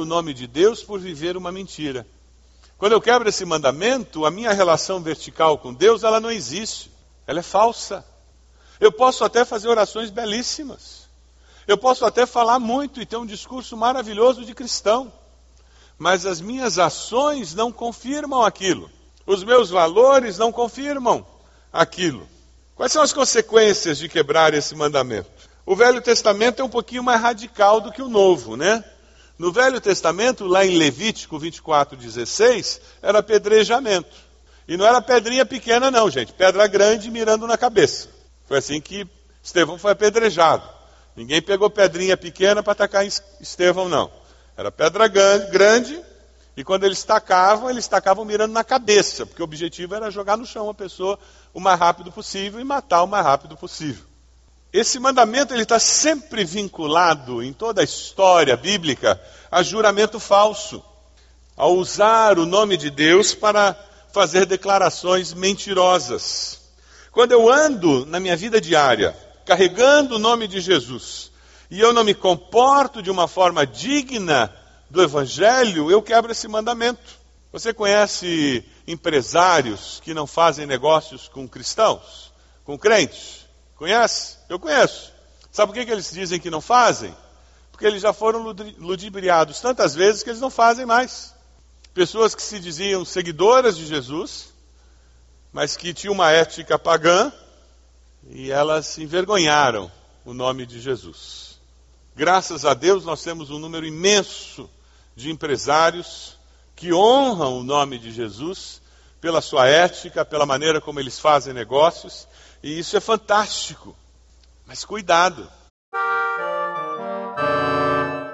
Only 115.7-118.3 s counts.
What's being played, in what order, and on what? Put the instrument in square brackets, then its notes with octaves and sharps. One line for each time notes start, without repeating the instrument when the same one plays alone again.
[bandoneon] G4 A#4 G5
F3 D5
D#3 D6
G3 A#3
F#2 B2 D3 D5 E6 G6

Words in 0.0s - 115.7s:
o nome de Deus por viver uma mentira. Quando eu quebro esse mandamento, a minha relação vertical com Deus, ela não existe. Ela é falsa. Eu posso até fazer orações belíssimas. Eu posso até falar muito e ter um discurso maravilhoso de cristão mas as minhas ações não confirmam aquilo. Os meus valores não confirmam aquilo. Quais são as consequências de quebrar esse mandamento? O Velho Testamento é um pouquinho mais radical do que o Novo, né? No Velho Testamento, lá em Levítico 24, 16, era apedrejamento. E não era pedrinha pequena, não, gente. Pedra grande mirando na cabeça. Foi assim que Estevão foi apedrejado. Ninguém pegou pedrinha pequena para atacar Estevão, não. Era pedra grande, e quando eles tacavam, eles tacavam mirando na cabeça, porque o objetivo era jogar no chão a pessoa o mais rápido possível e matar o mais rápido possível. Esse mandamento ele está sempre vinculado em toda a história bíblica a juramento falso, a usar o nome de Deus para fazer declarações mentirosas. Quando eu ando na minha vida diária carregando o nome de Jesus, e eu não me comporto de uma forma digna do Evangelho, eu quebro esse mandamento. Você conhece empresários que não fazem negócios com cristãos, com crentes? Conhece? Eu conheço. Sabe por que, que eles dizem que não fazem? Porque eles já foram ludibriados tantas vezes que eles não fazem mais. Pessoas que se diziam seguidoras de Jesus, mas que tinham uma ética pagã, e elas envergonharam o nome de Jesus. Graças a Deus, nós temos um número imenso de empresários que honram o nome de Jesus pela sua ética, pela maneira como eles fazem negócios, e isso é fantástico. Mas cuidado,